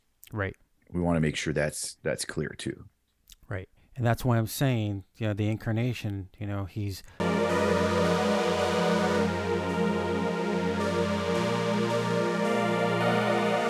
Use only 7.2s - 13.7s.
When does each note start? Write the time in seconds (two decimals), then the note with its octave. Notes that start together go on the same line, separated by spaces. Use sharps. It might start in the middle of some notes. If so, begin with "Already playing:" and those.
Already playing: F#2 F3 G#3 A#4 D5
7.49 B4 D#5
8.04 D#5 F#5
8.59 D#5 F#5
9.14 F#2 F3 G#3 A#4
9.69 A#4
10.80 A#4 D5
11.34 A#2 F3 G#3 A#4 D5
11.90 A#4 D5
12.44 D5 F5
13.00 D#5 F#5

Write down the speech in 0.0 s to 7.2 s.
Right. We want to make sure that's that's clear too. Right. And that's why I'm saying, you know, the incarnation, you know, he's